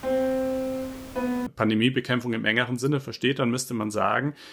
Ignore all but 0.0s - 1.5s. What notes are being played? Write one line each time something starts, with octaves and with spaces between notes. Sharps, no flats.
C4
B3